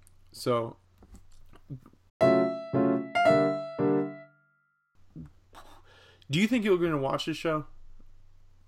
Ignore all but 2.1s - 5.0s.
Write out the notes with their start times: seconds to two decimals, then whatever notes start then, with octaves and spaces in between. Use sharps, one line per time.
2.21 C#3 F#3 A3 C#4 F4 E5
2.73 C#3 F#3 A3 C#4 F4
3.15 F5
3.25 D3 G3 A#3 D4 E5
3.79 D3 G3 A#3 D4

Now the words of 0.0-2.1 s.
so